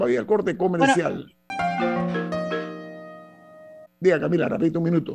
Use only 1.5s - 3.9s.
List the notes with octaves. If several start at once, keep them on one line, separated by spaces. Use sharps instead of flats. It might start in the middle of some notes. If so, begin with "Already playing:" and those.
Already playing: G5
F3 F5
A#3 F4 C5
F3
D#4 G4 A#4
F3 D#5
D#4 G4 A#4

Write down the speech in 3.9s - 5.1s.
Diga, Camila, repito un minuto.